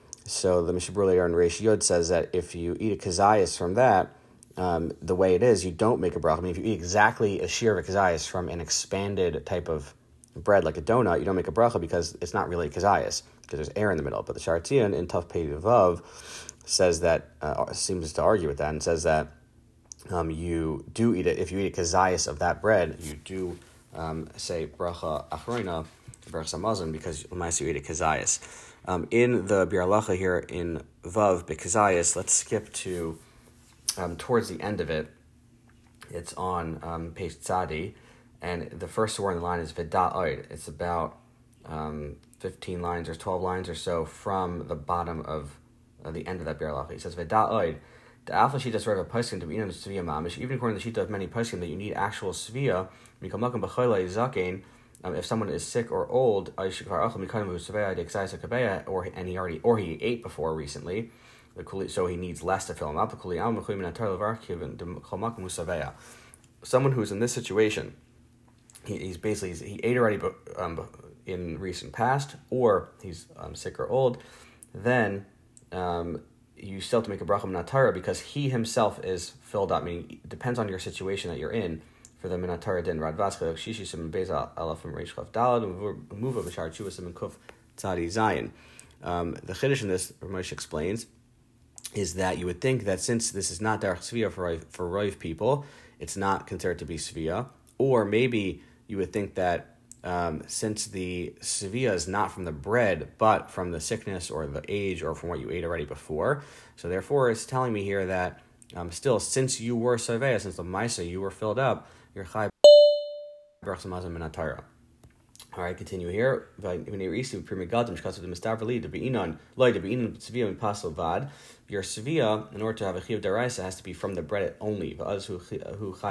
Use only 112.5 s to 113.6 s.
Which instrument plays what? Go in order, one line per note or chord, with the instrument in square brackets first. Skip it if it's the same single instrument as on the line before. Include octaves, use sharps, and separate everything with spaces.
[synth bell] D5